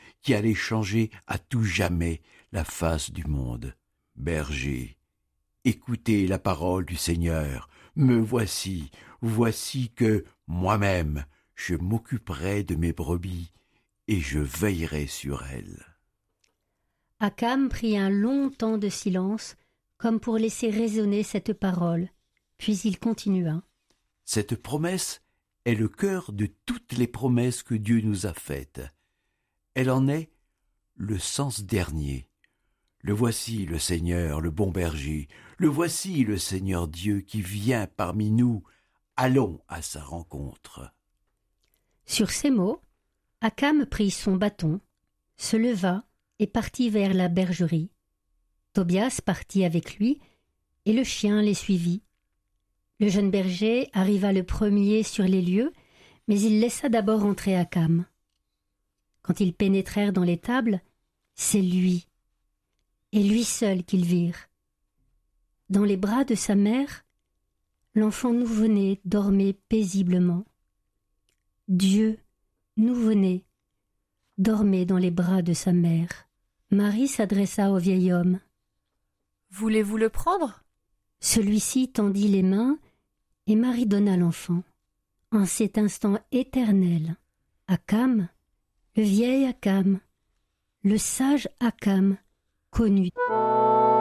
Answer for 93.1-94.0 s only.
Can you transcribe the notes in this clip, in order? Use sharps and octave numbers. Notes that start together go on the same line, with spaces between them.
B4
B2 A3 A4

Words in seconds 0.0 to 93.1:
qui allait changer à tout jamais la face du monde. Berger, écoutez la parole du Seigneur. Me voici, voici que moi-même je m'occuperai de mes brebis et je veillerai sur elle. Akam prit un long temps de silence, comme pour laisser résonner cette parole, puis il continua. Cette promesse est le cœur de toutes les promesses que Dieu nous a faites. Elle en est le sens dernier. Le voici le Seigneur, le bon berger, le voici le Seigneur Dieu qui vient parmi nous. Allons à sa rencontre. Sur ces mots, Akam prit son bâton, se leva et partit vers la bergerie. Tobias partit avec lui, et le chien les suivit. Le jeune berger arriva le premier sur les lieux, mais il laissa d'abord entrer Akam. Quand ils pénétrèrent dans l'étable, c'est lui, et lui seul qu'ils virent. Dans les bras de sa mère, l'enfant nouveau-né dormait paisiblement. Dieu nouveau-né, dormait dans les bras de sa mère. Marie s'adressa au vieil homme. Voulez-vous le prendre? Celui-ci tendit les mains et Marie donna l'enfant. En cet instant éternel, Akam, le vieil Akam, le sage Akam, connut